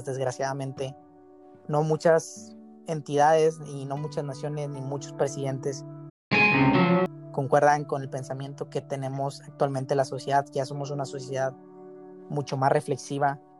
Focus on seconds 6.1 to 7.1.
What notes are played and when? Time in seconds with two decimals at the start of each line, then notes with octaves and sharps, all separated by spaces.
6.33 G#3 G#5
6.52 C#2 C3
6.74 F3 F#3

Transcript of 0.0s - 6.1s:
desgraciadamente no muchas entidades y no muchas naciones ni muchos presidentes